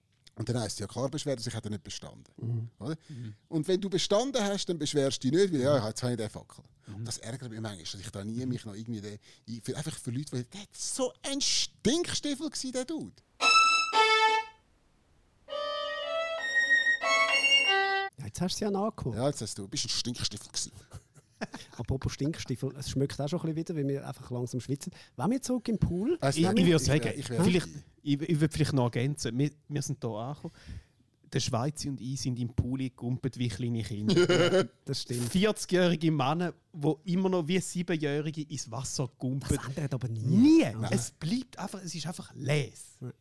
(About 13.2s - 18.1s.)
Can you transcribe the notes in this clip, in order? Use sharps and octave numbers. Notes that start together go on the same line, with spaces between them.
E6
A4
D5 D#5
E5
A#6
E5 C#6
C#7 F7
G4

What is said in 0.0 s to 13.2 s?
Und dann heisst es ja klar, beschwert sich hat er nicht bestanden. Mhm. Oder? Mhm. Und wenn du bestanden hast, dann beschwerst du dich nicht, weil ja, jetzt habe ich den Fackel. Mhm. Und das ärgert mich manchmal, dass ich da nie mich noch irgendwie, den, für, einfach für Leute, weil der so ein Stinkstiefel der Dude.